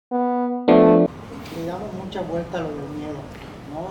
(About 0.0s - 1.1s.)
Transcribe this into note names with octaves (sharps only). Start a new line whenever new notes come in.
B3
F3 A3 B3 D4